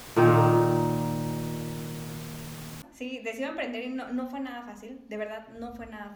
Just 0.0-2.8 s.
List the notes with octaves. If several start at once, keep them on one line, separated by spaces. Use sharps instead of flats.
A#2 D#3